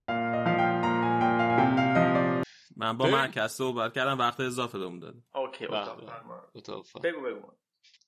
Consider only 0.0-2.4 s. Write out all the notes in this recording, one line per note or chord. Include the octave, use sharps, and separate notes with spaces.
A#2 F5
D#5
F3 F5
G5
A#2 A#5
G#5
A#2 G5
F5
G#5
C3 G5
F5
F3 D#5
D5